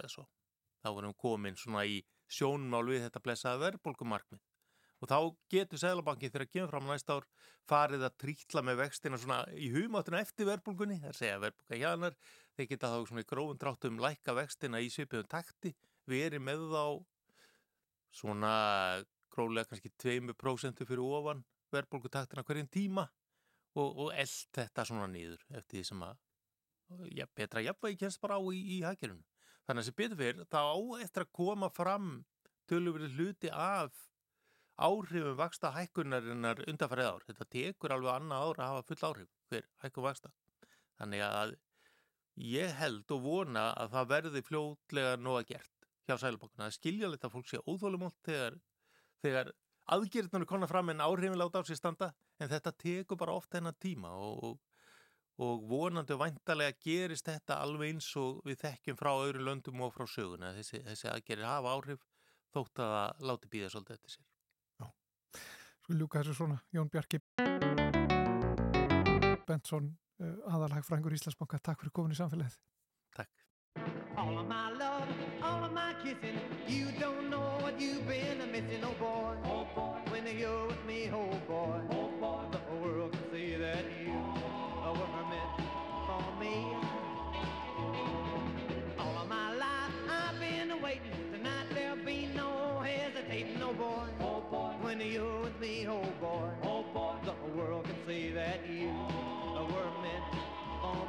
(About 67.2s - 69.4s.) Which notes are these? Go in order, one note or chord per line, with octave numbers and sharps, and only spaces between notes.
B3
F#3 C#4
D3 C#4
D2 D4
D2 E4
F#3 F#4
A#2
A#1
A#1
C#3 F#4
F#2 E4
G1 G4
G3 G4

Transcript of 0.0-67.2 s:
eða svo. Þá erum komin svona í sjónmál við þetta blessaða verðbólkumarkmið. Og þá getur Sælabankin þegar að kemur fram næsta ár farið að trítla með vextina svona í humáttuna eftir verðbólkunni, það er að segja verðbólka hjanar, þeir geta þá svona í grófum dráttum lækka vextina í svipiðum takti, við erum með þá svona gróðlega kannski 2% fyrir ofan verðbólkutaktina hverjum tíma og, og eld þetta svona nýður eftir því sem að ja, betra jafnvægi kennst bara á í, í hækjörunum. Þannig að sem betur fyrir, þá eftir að koma fram tölurverið hluti af áhrifum vaksta hækkunarinnar undanfarið ár. Þetta tekur alveg annað ár að hafa full áhrif hver hækkun vaksta. Þannig að ég held og vona að það verði fljótlega nóga gert hjá Sælubankuna. Það skilja litið að fólk sé óþólumótt þegar, þegar aðgerðnum er konar fram en áhrifin láta á sér standa en þetta tekur bara ofta hennar tíma og og vonandi og væntalega gerist þetta alveg eins og við þekkjum frá öðru löndum og frá söguna þessi, þessi aðgerir hafa áhrif þótt að það láti býða svolítið eftir sér Svo ljúka þessu svona Jón Bjarki